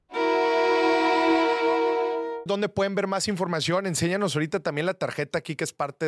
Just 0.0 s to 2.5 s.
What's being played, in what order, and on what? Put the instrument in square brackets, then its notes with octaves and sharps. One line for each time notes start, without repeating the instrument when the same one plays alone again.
[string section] E4 F#4 [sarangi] A#4